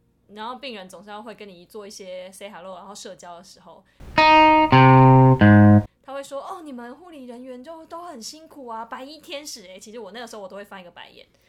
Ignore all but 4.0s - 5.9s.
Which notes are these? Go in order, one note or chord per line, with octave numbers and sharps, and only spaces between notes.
D#4
C3
G#2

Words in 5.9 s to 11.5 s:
他会说：“哦，你们护理人员就都很辛苦啊，白衣天使。”哎，其实我那个时候我都会翻一个白眼，